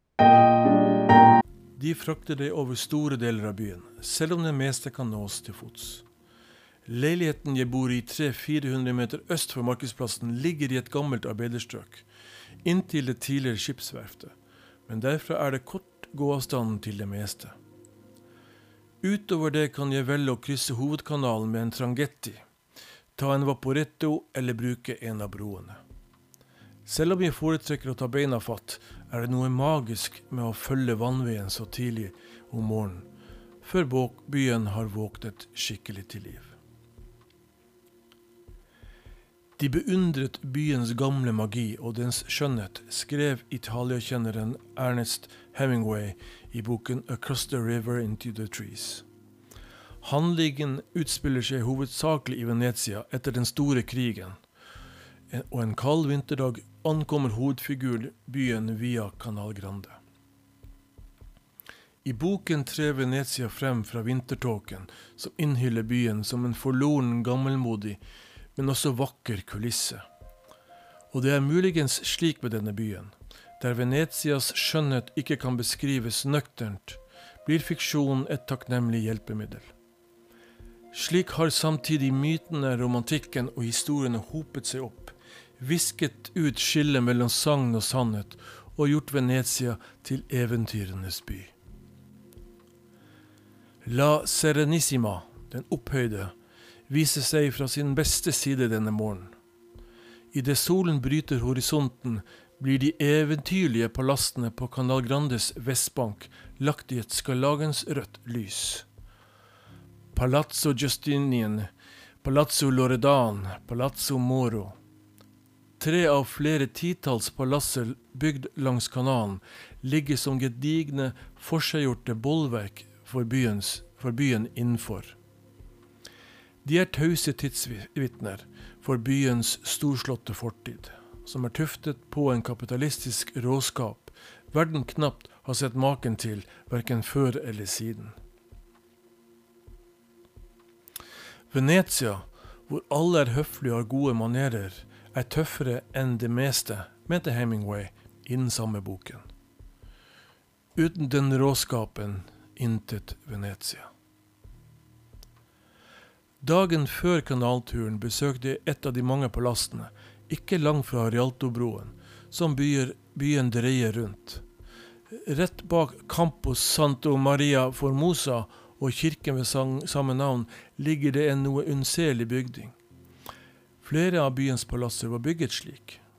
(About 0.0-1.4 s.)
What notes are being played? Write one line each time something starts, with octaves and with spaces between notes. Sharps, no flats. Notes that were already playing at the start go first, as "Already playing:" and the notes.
A#2 D#5 G5
G3 D4
A#2 G5 A#5